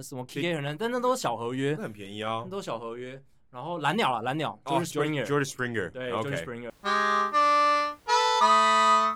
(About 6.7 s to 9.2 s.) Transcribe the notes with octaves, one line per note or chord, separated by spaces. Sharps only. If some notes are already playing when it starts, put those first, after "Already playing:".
G#3 G4
D4
A4 B4 A5
A3 B5 D#6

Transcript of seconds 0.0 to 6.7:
什么 K 人？但那都是小合约，那很便宜啊，那都是小合约。然后蓝鸟啊，蓝鸟，George Springer，George Springer，对，George Springer。